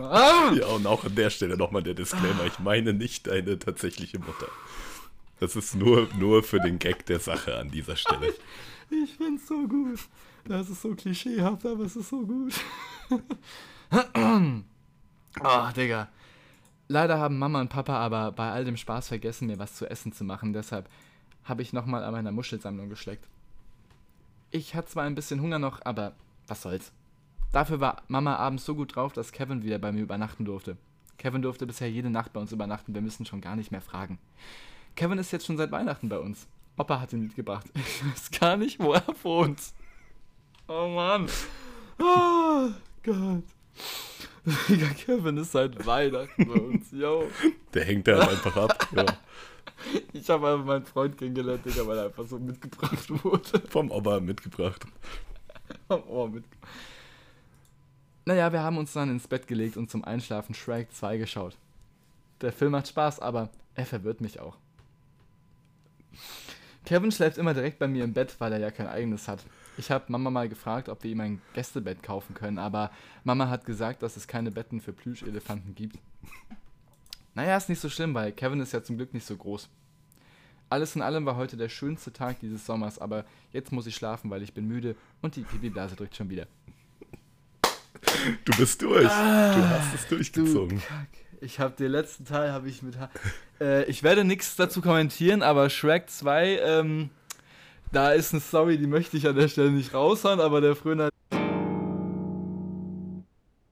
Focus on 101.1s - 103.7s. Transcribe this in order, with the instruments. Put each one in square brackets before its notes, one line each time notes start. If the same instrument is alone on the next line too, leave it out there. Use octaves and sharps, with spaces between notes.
[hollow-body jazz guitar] F#2 A#2 D#3 G#3 C4 D4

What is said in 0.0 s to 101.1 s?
Ah! Ja, und auch an der Stelle nochmal der Disclaimer. Ich meine nicht deine tatsächliche Mutter. Das ist nur, nur für den Gag der Sache an dieser Stelle. Ich find's so gut. Das ist so klischeehaft, aber es ist so gut. Ah, Digga. Leider haben Mama und Papa aber bei all dem Spaß vergessen, mir was zu essen zu machen. Deshalb habe ich nochmal an meiner Muschelsammlung geschleckt. Ich hatte zwar ein bisschen Hunger noch, aber was soll's. Dafür war Mama abends so gut drauf, dass Kevin wieder bei mir übernachten durfte. Kevin durfte bisher jede Nacht bei uns übernachten, wir müssen schon gar nicht mehr fragen. Kevin ist jetzt schon seit Weihnachten bei uns. Opa hat ihn mitgebracht. Ich weiß gar nicht, wo er wohnt. Oh Mann. Oh Gott. Kevin ist seit Weihnachten bei uns. Yo. Der hängt da halt einfach ab. Ja. Ich habe einfach meinen Freund kennengelernt, Digga, weil er einfach so mitgebracht wurde. Vom Opa mitgebracht. Oh, mit. Naja, wir haben uns dann ins Bett gelegt und zum Einschlafen Shrek 2 geschaut. Der Film macht Spaß, aber er verwirrt mich auch. Kevin schläft immer direkt bei mir im Bett, weil er ja kein eigenes hat. Ich habe Mama mal gefragt, ob wir ihm ein Gästebett kaufen können, aber Mama hat gesagt, dass es keine Betten für Plüschelefanten gibt. Naja, ist nicht so schlimm, weil Kevin ist ja zum Glück nicht so groß. Alles in allem war heute der schönste Tag dieses Sommers, aber jetzt muss ich schlafen, weil ich bin müde und die Pipi-Blase drückt schon wieder. Du bist durch. du hast es durchgezogen. Kack. Ich habe den letzten Teil habe ich mit. Äh, ich werde nichts dazu kommentieren, aber Shrek 2, ähm, da ist eine Story, die möchte ich an der Stelle nicht raushauen, aber der Fröner,